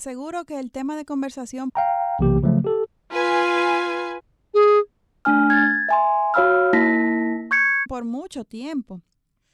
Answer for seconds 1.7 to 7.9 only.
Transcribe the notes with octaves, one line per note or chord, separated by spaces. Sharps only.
F5 G5 A#5
B1 C3 E3 A#3 G4
C#3 F3 F#3 A3
G4 A4
F4 B4 G#5
G#4
A3 D4 G#5 F6
G#6 A6
E5 G#5 C6
F#4 C#5 F5 B5 E6 F6
A#3 D#4 E4 A5 A#6 B6
C#6 G6 G#6 C#7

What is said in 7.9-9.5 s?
por mucho tiempo.